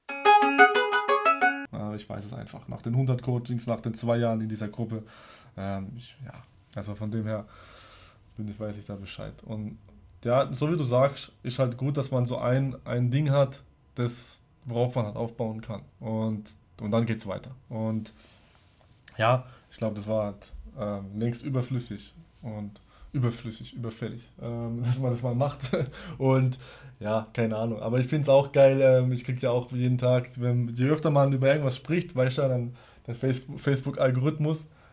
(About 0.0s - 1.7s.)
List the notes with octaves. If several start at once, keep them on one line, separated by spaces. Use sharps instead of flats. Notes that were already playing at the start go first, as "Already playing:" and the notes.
C#4
G#4 G#5
C#4
G#4 F#5
G#4 B4
G#4 B4
G#4 C#5
C#4 E5
C#4 F#5